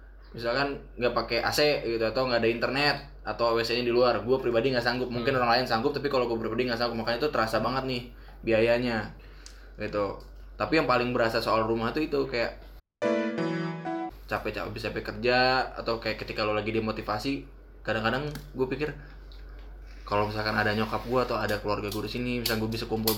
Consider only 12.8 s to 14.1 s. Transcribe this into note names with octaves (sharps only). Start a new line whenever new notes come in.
A3 A#3 E4 B4 D5
E3 F#3
E4 F#5